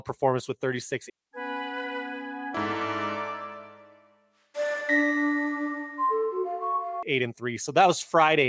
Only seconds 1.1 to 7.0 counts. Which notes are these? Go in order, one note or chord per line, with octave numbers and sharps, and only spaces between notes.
B3 C#4 B4 G#5
G#2 G#3 D#4 E4 A4 D5 D6
D5
D4 A#6 B6
C6
A4
F#4
F5
C#6
F5